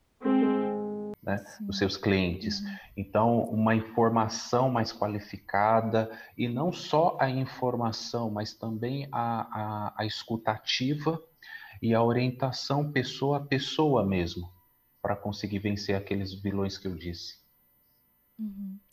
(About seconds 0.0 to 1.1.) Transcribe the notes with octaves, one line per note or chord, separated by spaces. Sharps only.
G#3 C4
G#3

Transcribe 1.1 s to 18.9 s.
né, dos seus clientes. Uhum. Então, uma informação mais qualificada, e não só a informação, mas também a, a, a escutativa e a orientação pessoa a pessoa mesmo, para conseguir vencer aqueles vilões que eu disse. Uhum.